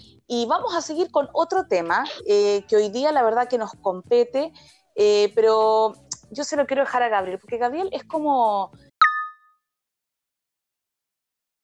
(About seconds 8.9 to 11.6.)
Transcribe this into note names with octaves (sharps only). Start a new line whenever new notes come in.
D#6 A6